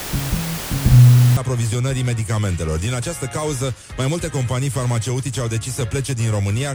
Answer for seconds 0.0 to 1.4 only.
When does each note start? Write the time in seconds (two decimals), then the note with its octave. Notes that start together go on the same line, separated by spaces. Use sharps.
0.13 C#3
0.32 E3
0.71 C#3
0.85 A#2
0.91 B2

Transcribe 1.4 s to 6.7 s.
aprovizionării medicamentelor. Din această cauză, mai multe companii farmaceutice au decis să plece din România